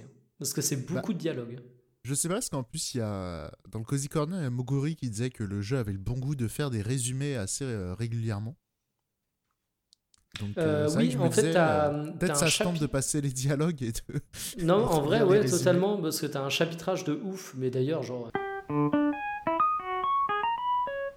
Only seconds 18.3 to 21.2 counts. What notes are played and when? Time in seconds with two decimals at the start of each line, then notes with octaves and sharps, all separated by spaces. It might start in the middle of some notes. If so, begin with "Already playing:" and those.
18.35 G4
18.70 D3
18.93 D4
19.13 G#5
19.47 E4
19.60 D#6
19.80 F#4
20.04 C#6
20.29 G#4
20.43 A#5
20.58 B5
20.87 C#5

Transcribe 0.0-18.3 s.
hein. parce que c'est beaucoup de dialogues. Je sais pas, parce qu'en plus, il y a. Dans le Cozy Corner, il y a Moguri qui disait que le jeu avait le bon goût de faire des résumés assez euh, régulièrement. Donc, Euh, vrai oui, je me en fait, euh, Peut-être ça tente chapitre- de passer les dialogues et de. Non, en vrai, ouais, totalement, parce que t'as un chapitrage de ouf, mais d'ailleurs, genre,